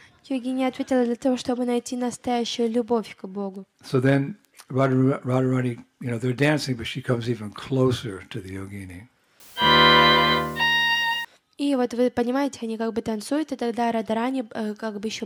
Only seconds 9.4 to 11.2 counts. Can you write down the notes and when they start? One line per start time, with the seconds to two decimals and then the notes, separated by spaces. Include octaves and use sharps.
9.59 D#2 F4 B4 D5 B5 G6
10.57 A#5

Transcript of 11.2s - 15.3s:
И вот вы понимаете, они как бы танцуют, и тогда Радарани э, как бы еще